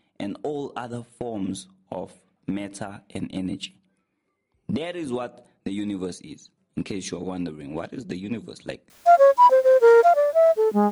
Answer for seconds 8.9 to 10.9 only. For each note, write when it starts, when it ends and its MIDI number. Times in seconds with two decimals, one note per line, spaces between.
9.06 9.15 77
9.19 9.31 73
9.38 9.49 83
9.51 9.62 72
9.64 9.77 72
9.81 10.01 70
10.04 10.13 77
10.15 10.33 74
10.34 10.51 76
10.57 10.72 69
10.73 10.87 56